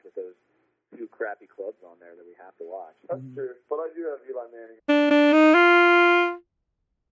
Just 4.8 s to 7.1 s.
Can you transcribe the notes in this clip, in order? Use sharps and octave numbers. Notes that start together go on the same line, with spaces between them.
D4
D4
D#4
F4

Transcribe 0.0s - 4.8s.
with those two crappy clubs on there that we have to watch. that's Mhm. true. But I do have Eli Manning